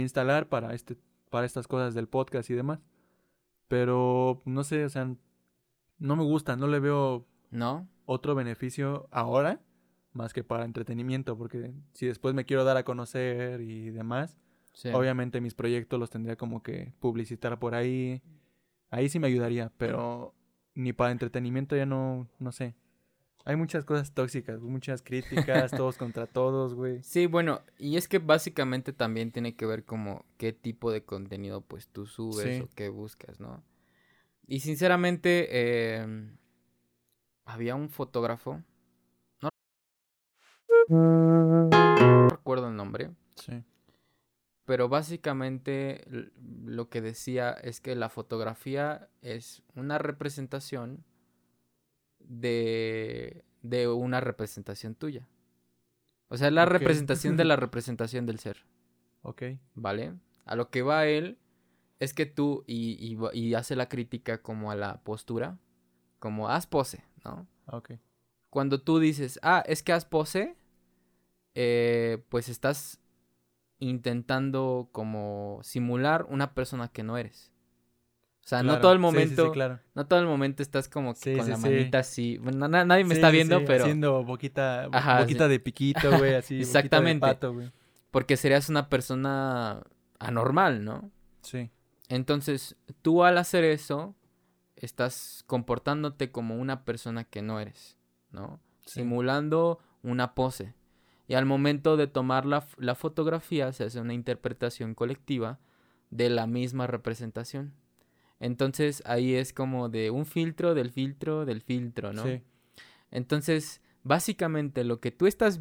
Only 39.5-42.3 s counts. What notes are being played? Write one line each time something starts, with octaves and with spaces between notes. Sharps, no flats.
A#4
E3
F4 G#4
B2 C5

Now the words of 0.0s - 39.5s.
a instalar para este para estas cosas del podcast y demás. Pero no sé, o sea, no me gusta, no le veo ¿No? otro beneficio ahora más que para entretenimiento, porque si después me quiero dar a conocer y demás, Sí. obviamente mis proyectos los tendría como que publicitar por ahí. Ahí sí me ayudaría, pero ni para entretenimiento ya no, no sé. Hay muchas cosas tóxicas, muchas críticas, todos contra todos, güey. Sí, bueno, y es que básicamente también tiene que ver como qué tipo de contenido pues tú subes Sí. o qué buscas, ¿no? Y sinceramente, eh, había un fotógrafo, no